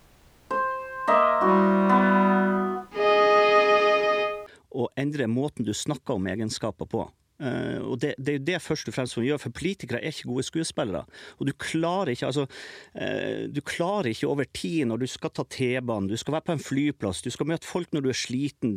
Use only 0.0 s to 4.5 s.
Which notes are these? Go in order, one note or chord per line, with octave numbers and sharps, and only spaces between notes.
C5
A#3 D#5 E5
G3 E4 F#4
B3
G#4 D#5